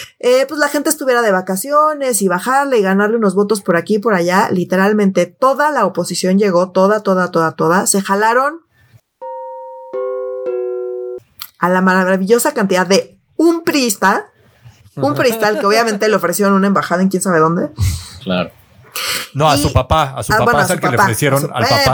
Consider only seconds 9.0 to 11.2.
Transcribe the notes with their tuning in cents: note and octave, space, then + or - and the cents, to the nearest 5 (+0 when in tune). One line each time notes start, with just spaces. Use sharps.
C5 -10 A#5 +0
G4 +0 C5 -45
F#4 +0 B4 -5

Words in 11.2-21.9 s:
a la maravillosa cantidad de un priista, un priista que obviamente le ofrecieron una embajada en quién sabe dónde. Claro. No, a su papá, a su ah, papá es el que le ofrecieron al papá.